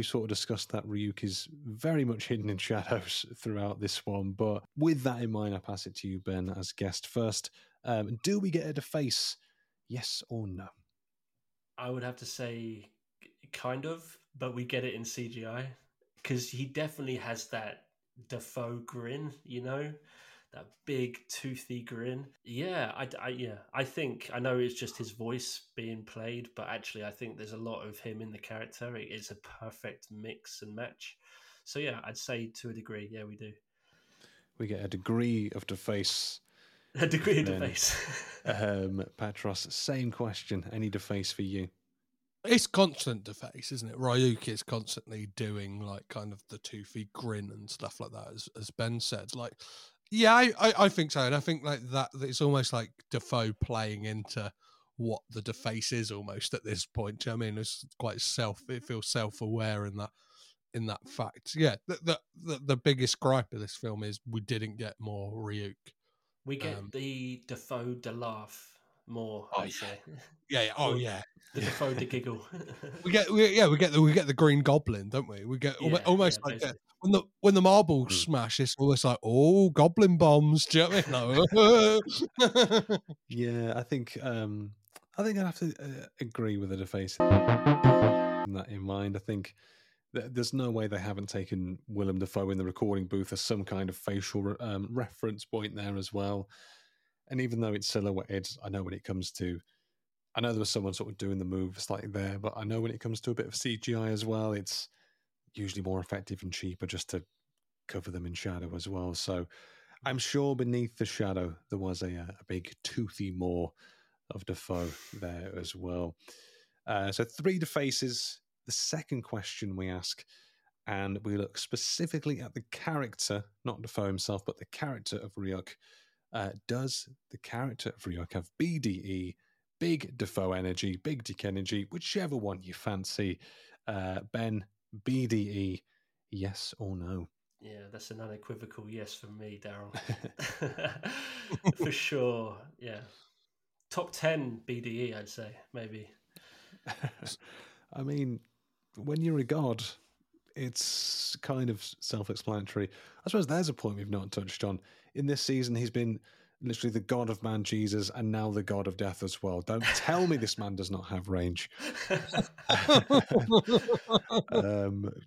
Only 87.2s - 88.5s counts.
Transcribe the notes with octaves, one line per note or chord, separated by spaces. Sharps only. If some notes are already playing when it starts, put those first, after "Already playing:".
Already playing: F3 C4 D#4
G2
A#2
D3
C3 F3 C4 D#4
A2